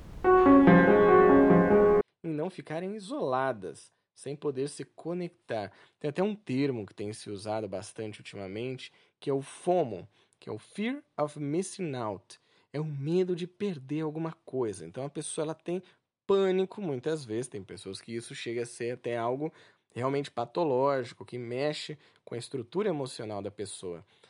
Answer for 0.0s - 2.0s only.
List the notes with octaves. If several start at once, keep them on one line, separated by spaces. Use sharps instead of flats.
F#4
C#4
F3
G#3
F#4
C#4
F3
G#3